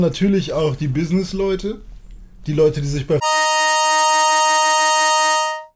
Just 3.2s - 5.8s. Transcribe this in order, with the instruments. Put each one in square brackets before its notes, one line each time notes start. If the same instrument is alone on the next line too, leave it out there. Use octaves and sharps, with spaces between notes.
[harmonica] D#5 A#5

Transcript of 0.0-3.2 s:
natürlich auch die Business-Leute. Die Leute, die sich bei